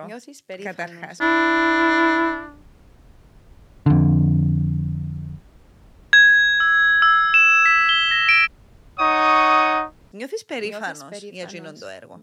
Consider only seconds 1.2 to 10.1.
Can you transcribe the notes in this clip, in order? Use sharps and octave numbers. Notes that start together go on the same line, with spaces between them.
D4 E4
F2 D3
G#6
E6
E6
E7
B6
G7
A#6
D7
D#4 C#5 F#5 C#6 D#6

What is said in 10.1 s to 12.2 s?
Νιώθεις περήφανος για εκείνον το έργο.